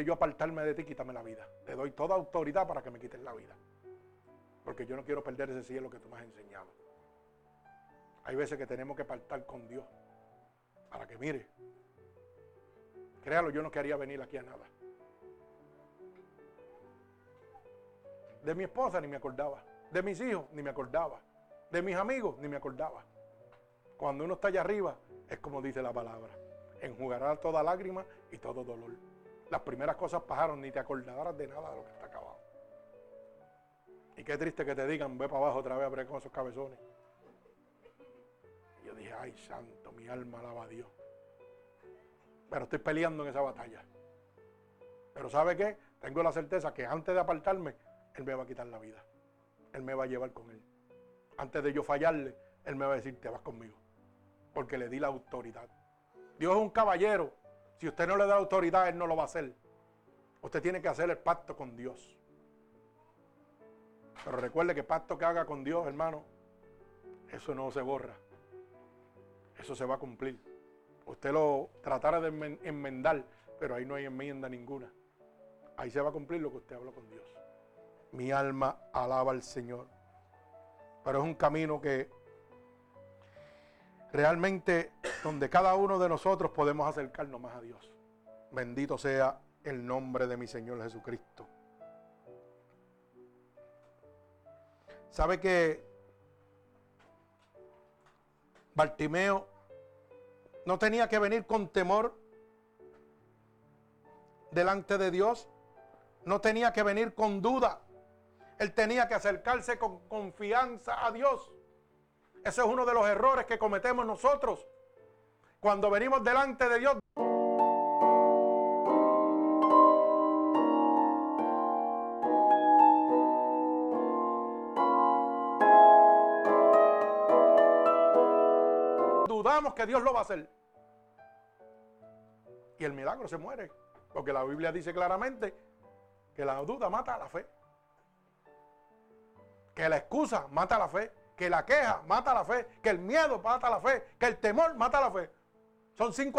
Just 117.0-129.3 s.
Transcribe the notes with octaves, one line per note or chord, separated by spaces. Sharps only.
F#3 A#3 D4
A5
F#3 A#3 D4
G3 C4 D#4
C6
G3 C4 D#4 B5
A#3 C#4 F4 A#5
A5
A#3 C#4 F4 G5
F#3 B3 D#4 G#5
G#5
A5
F#3 B3 D#4
A#3 C#4 F4
A#3 C#4 F4 B5
G#3 C4 E4 G#5
G#3 C4 E4 D5
D#5
D#5
G#3 B3 E4 D5
D5
E5
G#3 B3 E4
G3 C4 F4